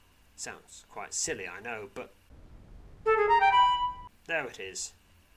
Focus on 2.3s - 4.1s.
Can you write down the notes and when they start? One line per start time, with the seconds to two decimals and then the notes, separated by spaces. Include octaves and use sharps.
3.06 A4
3.17 G#4
3.29 A#5
3.40 G5
3.52 B5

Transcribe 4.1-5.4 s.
there it is.